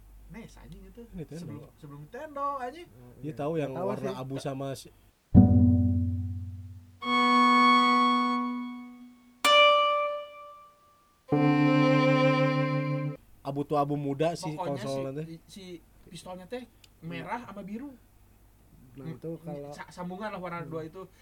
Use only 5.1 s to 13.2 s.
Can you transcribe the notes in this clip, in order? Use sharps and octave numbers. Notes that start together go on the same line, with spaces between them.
F#2 A2 G3 B3
B3 C#6
D5
D3 C4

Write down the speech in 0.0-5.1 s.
Nes anjing itu. Nintendo. Sebelum sebelum Nintendo anjing. dia tahu yang Tahu warna sih. abu sama si,